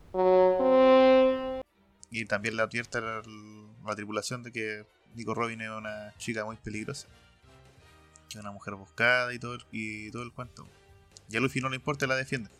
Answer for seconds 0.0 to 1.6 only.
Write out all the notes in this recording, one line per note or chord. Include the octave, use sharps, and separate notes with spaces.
F#3
C4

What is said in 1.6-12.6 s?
Y también le advierte a la, la tripulación de que Nico Robin es una chica muy peligrosa. Que es una mujer buscada y todo, el- y todo el cuento. Y a Luffy no le importa la defiende.